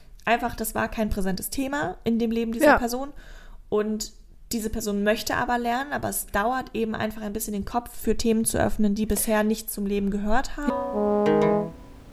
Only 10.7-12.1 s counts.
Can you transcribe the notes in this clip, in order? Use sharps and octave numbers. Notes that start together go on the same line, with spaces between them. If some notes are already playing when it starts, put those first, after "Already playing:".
Already playing: B3 C#4 D#4
G#3
D#3
E3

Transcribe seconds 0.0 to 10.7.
einfach, das war kein präsentes Thema in dem Leben dieser Ja. Person. Und diese Person möchte aber lernen, aber es dauert eben einfach ein bisschen den Kopf für Themen zu öffnen, die bisher nicht zum Leben gehört haben.